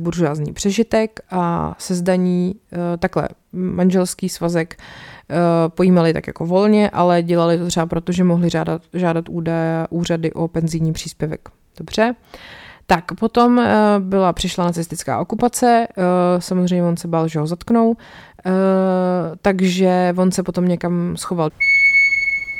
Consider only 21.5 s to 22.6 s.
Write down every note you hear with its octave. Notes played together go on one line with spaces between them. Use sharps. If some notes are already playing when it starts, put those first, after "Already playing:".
C#7